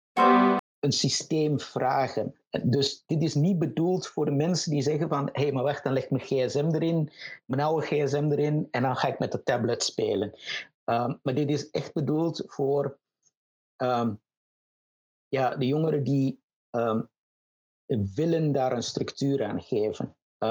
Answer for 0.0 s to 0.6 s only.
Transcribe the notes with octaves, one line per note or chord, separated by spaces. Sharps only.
G3 B3 F#4 C5 E5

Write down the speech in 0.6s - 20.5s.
een systeem vragen. Dus dit is niet bedoeld voor de mensen die zeggen van hé, hey, maar wacht, dan leg ik mijn gsm erin, mijn oude gsm erin en dan ga ik met de tablet spelen. Um, maar dit is echt bedoeld voor um, ja, de jongeren die um, willen daar een structuur aan geven.